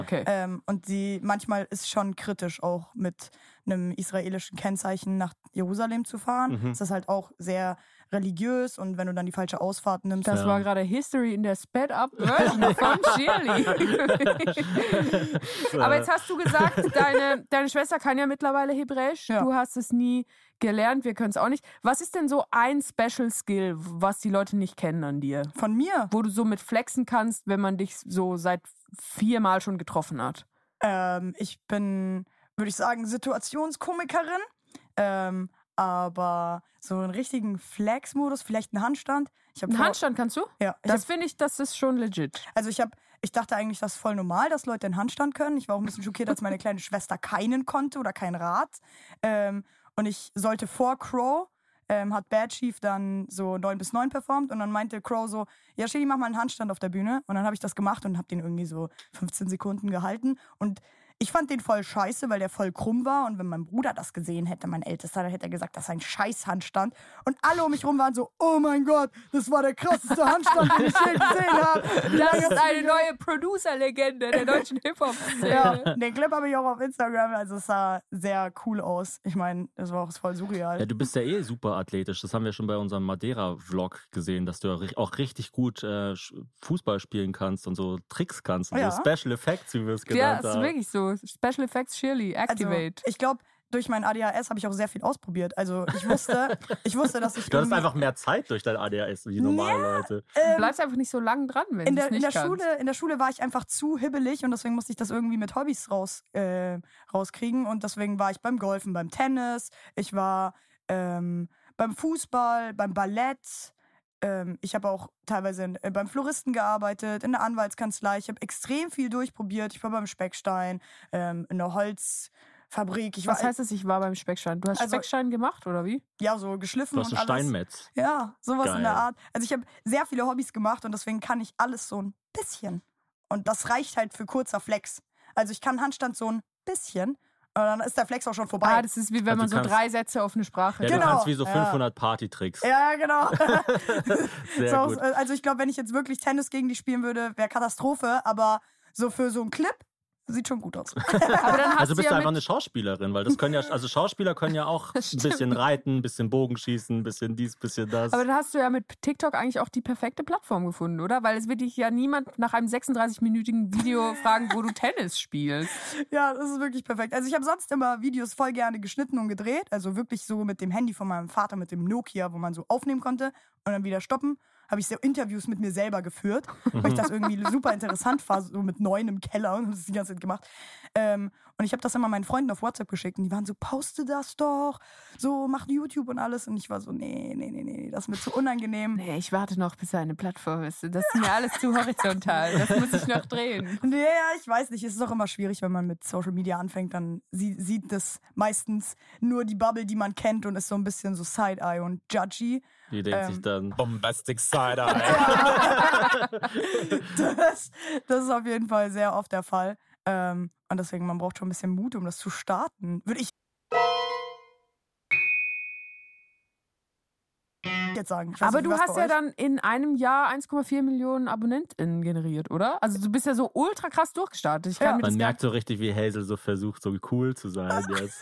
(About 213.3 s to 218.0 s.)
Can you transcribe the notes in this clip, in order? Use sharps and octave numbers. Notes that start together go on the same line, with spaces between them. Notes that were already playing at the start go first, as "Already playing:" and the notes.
A#4 B4 F5 A#5 C6
C#7 D#7
F#3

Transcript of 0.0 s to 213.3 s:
okay. Ähm, und sie manchmal ist schon kritisch auch mit einem israelischen Kennzeichen nach Jerusalem zu fahren. Mhm. Das ist halt auch sehr religiös und wenn du dann die falsche Ausfahrt nimmst, Das Ja. war gerade History in der Sped-Up-Version von Shirley. Aber jetzt hast du gesagt, deine, deine Schwester kann ja mittlerweile Hebräisch. Ja. Du hast es nie gelernt, wir können es auch nicht. Was ist denn so ein Special Skill, was die Leute nicht kennen an dir? von mir. Wo du so mit flexen kannst, wenn man dich so seit viermal schon getroffen hat? Ähm, ich bin, würde ich sagen, Situationskomikerin. Ähm, aber so einen richtigen Flex-Modus, vielleicht einen Handstand. Ich Einen Handstand kannst du? Ja, Das finde ich, das ist schon legit. also ich habe, ich dachte eigentlich, das ist voll normal, dass Leute einen Handstand können. Ich war auch ein bisschen schockiert, als meine kleine Schwester keinen konnte oder kein Rad. Ähm, und ich sollte vor Crow, ähm, hat Bad Chief dann so 9 bis 9 performt und dann meinte Crow so, ja Shady, mach mal einen Handstand auf der Bühne. Und dann habe ich das gemacht und habe den irgendwie so 15 Sekunden gehalten. Und ich fand den voll scheiße, weil der voll krumm war. Und wenn mein Bruder das gesehen hätte, mein Ältester, dann hätte er gesagt, das ist ein scheiß Handstand. Und alle um mich rum waren so, oh mein Gott, das war der krasseste Handstand, den ich je gesehen habe. Das ist eine neue Producer-Legende der deutschen Hip-Hop-Szene. Ja, den Clip habe ich auch auf Instagram. Also es sah sehr cool aus. Ich meine, das war auch voll surreal. Ja, du bist ja eh super athletisch. Das haben wir schon bei unserem Madeira-Vlog gesehen, dass du ja auch richtig gut äh, Fußball spielen kannst und so Tricks kannst und Ja. so Special Effects, wie wir es Ja, genannt ist haben. wirklich so. Special Effects Shirley, also, Activate. ich glaube, durch mein ADHS habe ich auch sehr viel ausprobiert. Also ich wusste, ich wusste, dass ich Du irgendwie- einfach mehr Zeit durch dein ADHS wie normale Leute. du bleibst einfach nicht so lang dran, wenn in du es der, in nicht der kannst. Schule, in der Schule war ich einfach zu hibbelig und deswegen musste ich das irgendwie mit Hobbys raus, äh, rauskriegen. Und deswegen war ich beim Golfen, beim Tennis, ich war ähm, beim Fußball, beim Ballett. Ähm, ich habe auch teilweise in, äh, beim Floristen gearbeitet, in der Anwaltskanzlei. Ich habe extrem viel durchprobiert. Ich war beim Speckstein, ähm, in der Holzfabrik. Ich Was war heißt das, ich war beim Speckstein? Du hast Also- Speckstein gemacht, oder wie? ja so geschliffen Du hast und alles. Steinmetz. Ja, sowas Geil. in der Art. Also ich habe sehr viele Hobbys gemacht und deswegen kann ich alles so ein bisschen. Und das reicht halt für kurzer Flex. Also ich kann Handstand so ein bisschen und dann ist der Flex auch schon vorbei. Ah, das ist wie wenn Also man so kannst- drei Sätze auf eine Sprache Ja, Genau. du kannst wie so Ja. 500 Party-Tricks. ja, genau. Sehr so, gut. Also ich glaube, wenn ich jetzt wirklich Tennis gegen die spielen würde, wäre Katastrophe. Aber so für so einen Clip sieht schon gut aus. Aber dann hast Also bist du ja einfach eine Schauspielerin, weil das können ja, also Schauspieler können ja auch ein bisschen reiten, ein bisschen Bogenschießen, ein bisschen dies, ein bisschen das. aber dann hast du ja mit TikTok eigentlich auch die perfekte Plattform gefunden, oder? Weil es wird dich ja niemand nach einem 36-minütigen Video fragen, wo du Tennis spielst. Ja, das ist wirklich perfekt. Also ich habe sonst immer Videos voll gerne geschnitten und gedreht. Also wirklich so mit dem Handy von meinem Vater, mit dem Nokia, wo man so aufnehmen konnte und dann wieder stoppen. Habe ich so Interviews mit mir selber geführt, weil ich das irgendwie super interessant war, so mit neun im Keller und das die ganze Zeit gemacht. Ähm, und ich habe das immer meinen Freunden auf WhatsApp geschickt und die waren so, poste das doch, so mach YouTube und alles. Und ich war so, nee, nee, nee, nee, das ist mir zu unangenehm. Nee, ich warte noch, bis er eine Plattform ist. Das ist mir alles zu horizontal. Das muss ich noch drehen. Nee, ja, ich weiß nicht. Es ist auch immer schwierig, wenn man mit Social Media anfängt, dann sie, sieht das meistens nur die Bubble, die man kennt und ist so ein bisschen so Side-Eye und judgy. Die denkt ähm, sich dann, Bombastic Cider. Das, das ist auf jeden Fall sehr oft der Fall. Ähm, und deswegen, man braucht schon ein bisschen Mut, um das zu starten, würde ich